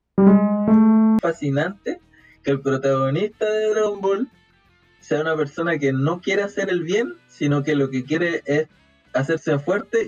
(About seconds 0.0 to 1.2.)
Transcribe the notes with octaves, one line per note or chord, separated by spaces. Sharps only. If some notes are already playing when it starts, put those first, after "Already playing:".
G3
G#3
A3